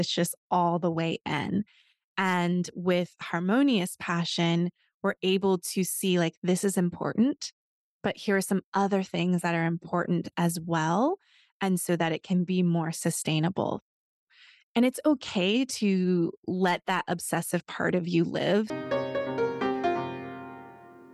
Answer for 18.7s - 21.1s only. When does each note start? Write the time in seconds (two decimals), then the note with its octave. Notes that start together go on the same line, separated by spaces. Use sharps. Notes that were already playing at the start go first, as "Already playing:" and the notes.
Already playing: C3 D#4
18.91 C3 C#5
19.15 C#5
19.26 C3
19.38 A#4
19.61 C4 G4
19.84 F4
19.95 C3